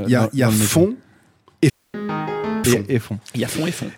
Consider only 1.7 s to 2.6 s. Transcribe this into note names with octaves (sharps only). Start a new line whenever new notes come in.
G#3
D#3
G#4
A3